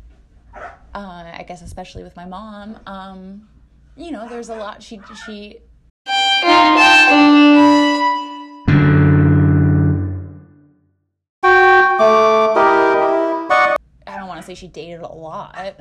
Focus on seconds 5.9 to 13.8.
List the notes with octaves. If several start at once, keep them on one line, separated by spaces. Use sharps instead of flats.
G5
D#4 F4
G5 A5
D4
B5
F#2 D3
F#4 G5
A3 D6
E4 G4 A#4 D#5
E4
D5 D#5 F#5 C#6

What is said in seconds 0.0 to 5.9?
uh i guess especially with my mom um you know there's a lot she she